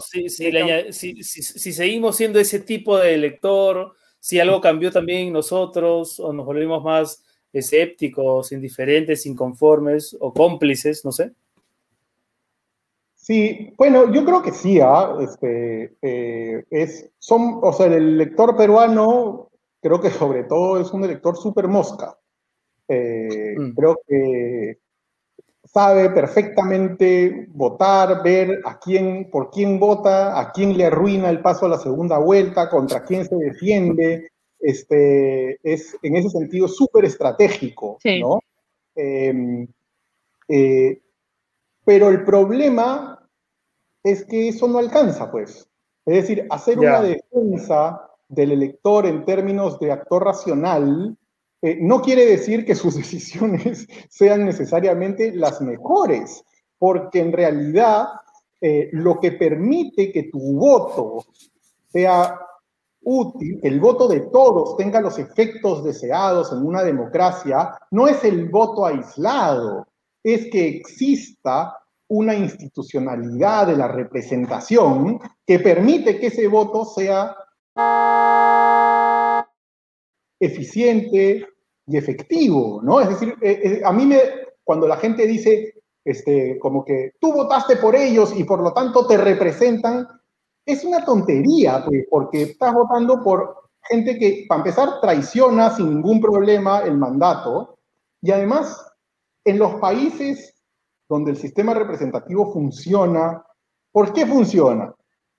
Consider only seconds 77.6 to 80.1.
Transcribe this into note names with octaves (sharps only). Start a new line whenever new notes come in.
A#3 G#4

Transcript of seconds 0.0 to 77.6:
Si, si, seguimos siendo ese tipo de lector, si algo cambió también nosotros, o nos volvimos más escépticos, indiferentes, inconformes o cómplices, no sé. Sí, bueno, yo creo que sí, ¿ah? este, eh, es, son, o sea, el lector peruano creo que sobre todo es un lector súper mosca. Eh, mm. Creo que sabe perfectamente votar, ver a quién, por quién vota, a quién le arruina el paso a la segunda vuelta, contra quién se defiende. Este, es en ese sentido súper estratégico, ¿no? Em, eh, pero el problema es que eso no alcanza, pues. Es decir, hacer una defensa del elector en términos de actor racional eh, no quiere decir que sus decisiones sean necesariamente las mejores, porque en realidad eh, lo que permite que tu voto sea útil, el voto de todos tenga los efectos deseados en una democracia, no es el voto aislado, es que exista una institucionalidad de la representación que permite que ese voto sea